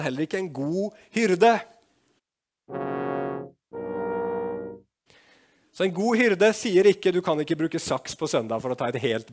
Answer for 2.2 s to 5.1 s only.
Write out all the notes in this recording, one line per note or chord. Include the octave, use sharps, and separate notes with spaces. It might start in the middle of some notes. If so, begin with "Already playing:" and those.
B1 F#2 C#3 F3 A#3 F#4
B1 G2 A#4